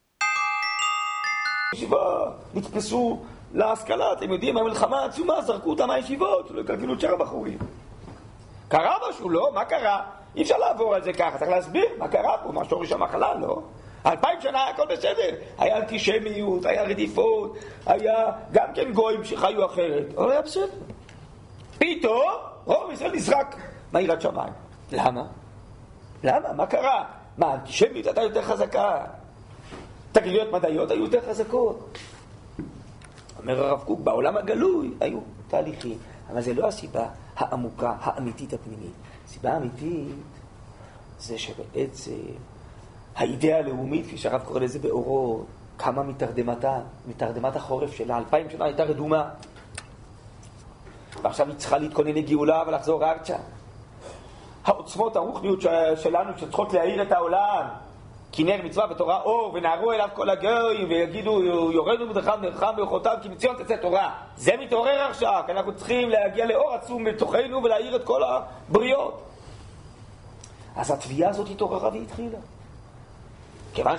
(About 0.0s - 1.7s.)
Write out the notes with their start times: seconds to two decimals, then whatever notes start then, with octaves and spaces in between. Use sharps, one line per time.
0.21 G#5 D#6 G6 C7 E7
0.36 D6
0.63 B6
0.79 D#6 F7
1.24 A6 C7
1.45 F#6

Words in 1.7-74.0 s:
ישיבה נתפסו להשכלה, אתם יודעים, המלחמה העצומה, זרקו אותם מהישיבות, לא יקלקלו את שאר הבחורים. קרה משהו, לא? מה קרה? אי אפשר לעבור על זה ככה, צריך להסביר מה קרה פה, מה שורש המחלה, לא? אלפיים שנה הכל בסדר, היה אנטישמיות, היה רדיפות, היה גם כן גויים שחיו אחרת, אבל היה בסדר. פתאום רוב ישראל נזרק מהירת שמיים. למה? למה? מה קרה? מה, האנטישמיות הייתה יותר חזקה? תגליות מדעיות היו יותר חזקות. אומר הרב קוק, בעולם הגלוי היו תהליכים, אבל זה לא הסיבה העמוקה, האמיתית הפנימית. הסיבה האמיתית זה שבעצם האידאה הלאומית, כפי שהרב קורא לזה באורו, קמה מתרדמתה, מתרדמת החורף שלה, אלפיים שנה הייתה רדומה. ועכשיו היא צריכה להתכונן לגאולה ולחזור ארצה. העוצמות הרוחניות שלנו שצריכות להאיר את העולם, כי נר מצווה בתורה אור, ונערו אליו כל הגויים, ויגידו, יורדו מדרכיו נרחם באורחותיו, כי מציון תצא תורה. זה מתעורר עכשיו, כי אנחנו צריכים להגיע לאור עצום בתוכנו ולהאיר את כל הבריות. אז התביעה הזאת התעוררה והתחילה. כיוון